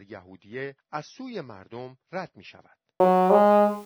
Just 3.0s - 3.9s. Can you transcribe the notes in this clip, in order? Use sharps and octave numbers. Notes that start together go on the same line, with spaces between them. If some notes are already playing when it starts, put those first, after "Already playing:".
Already playing: F#3
G#3